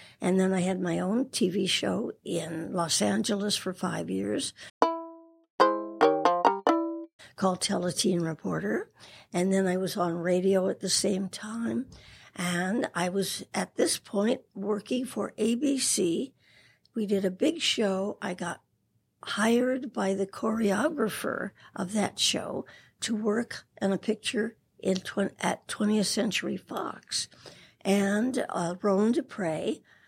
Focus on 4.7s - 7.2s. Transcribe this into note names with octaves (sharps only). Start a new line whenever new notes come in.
E4
G#3 E4 C5
D#3 G4 C#5
F3
G3 A#5
E4 D5